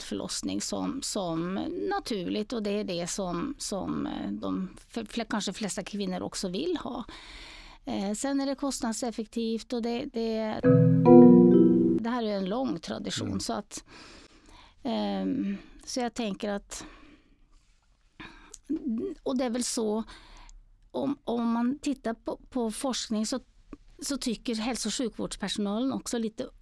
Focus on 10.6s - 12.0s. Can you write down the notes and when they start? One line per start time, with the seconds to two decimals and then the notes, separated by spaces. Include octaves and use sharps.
10.63 B2 D3 E3 C4 B4
11.06 B3 F4 A#4 B4 F#5
11.22 F#3
11.51 E4 G4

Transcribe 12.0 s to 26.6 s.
det här är en lång tradition. Mm. Så, att, eh, så jag tänker att... Och det är väl så, om, om man tittar på, på forskning så, så tycker hälso och sjukvårdspersonalen också lite